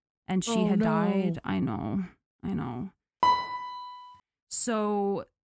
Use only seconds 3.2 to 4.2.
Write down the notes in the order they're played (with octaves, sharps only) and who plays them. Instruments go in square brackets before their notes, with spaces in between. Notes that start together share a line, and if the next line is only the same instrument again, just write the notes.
[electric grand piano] B5